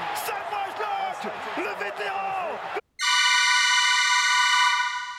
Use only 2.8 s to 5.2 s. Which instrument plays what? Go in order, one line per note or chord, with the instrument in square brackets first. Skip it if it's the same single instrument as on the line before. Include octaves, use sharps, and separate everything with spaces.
[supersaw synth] B5 D6 F#6 A#6 C7